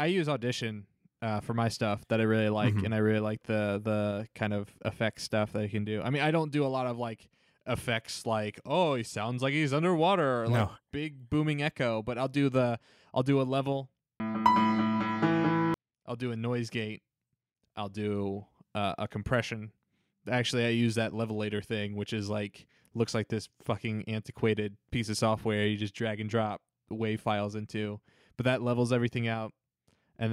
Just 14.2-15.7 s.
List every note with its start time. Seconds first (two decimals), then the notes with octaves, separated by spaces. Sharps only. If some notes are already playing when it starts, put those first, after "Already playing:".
Already playing: A2
14.35 A2
14.46 B5
14.56 A2
14.79 A2
15.00 A2
15.22 E3
15.44 E3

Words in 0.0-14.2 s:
I use Audition uh, for my stuff that I really like, Mhm. and I really like the the kind of effects stuff that I can do. I mean, I don't do a lot of like effects like oh he sounds like he's underwater or like big booming echo, but I'll do the I'll do a level,